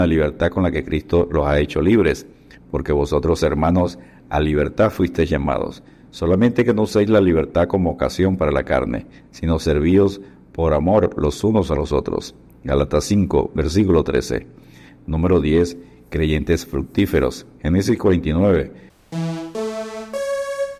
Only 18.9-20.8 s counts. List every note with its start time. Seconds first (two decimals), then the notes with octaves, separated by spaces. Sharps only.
19.12 E3
19.55 A3
20.13 C#5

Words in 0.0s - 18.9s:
la libertad con la que Cristo los ha hecho libres, porque vosotros, hermanos, a libertad fuisteis llamados, solamente que no uséis la libertad como ocasión para la carne, sino servíos por amor los unos a los otros. Gálatas 5, versículo 13. Número 10. Creyentes fructíferos. Génesis 49,